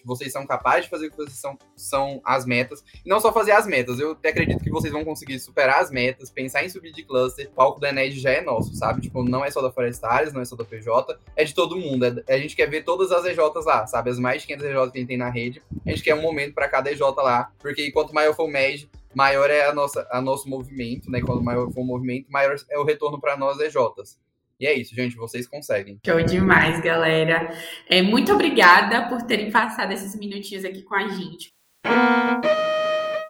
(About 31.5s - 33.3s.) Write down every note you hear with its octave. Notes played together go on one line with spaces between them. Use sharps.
A#3 B3
D#5